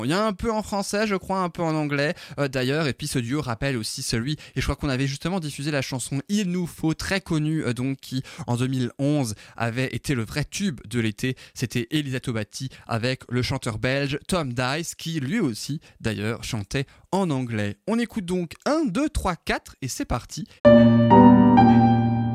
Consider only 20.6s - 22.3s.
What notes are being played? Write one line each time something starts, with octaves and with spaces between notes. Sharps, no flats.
A#2 D5
G3 B3 A#5
A#2 G5